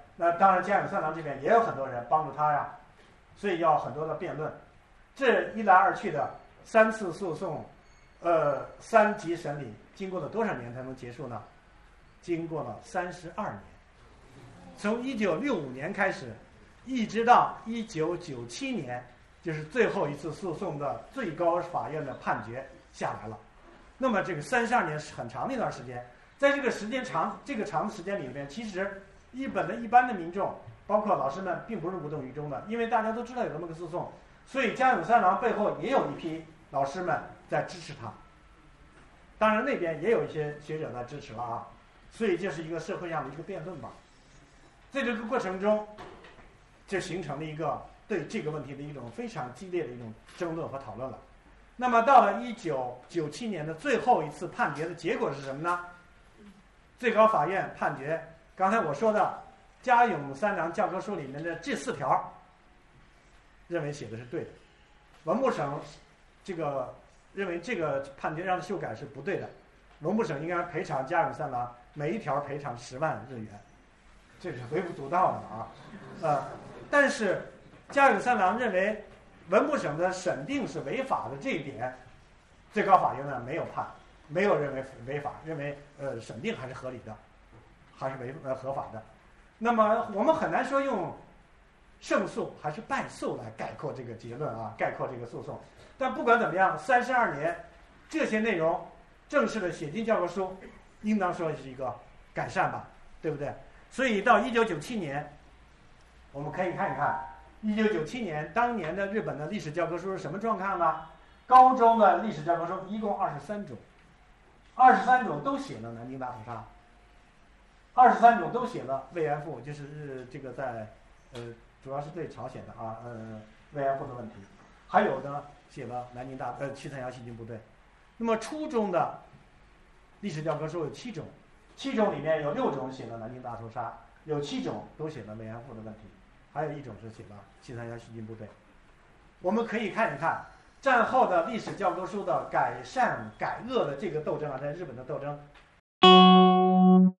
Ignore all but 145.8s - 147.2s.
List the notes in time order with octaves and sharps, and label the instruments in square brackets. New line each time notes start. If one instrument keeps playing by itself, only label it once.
[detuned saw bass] F#3 [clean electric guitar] F#4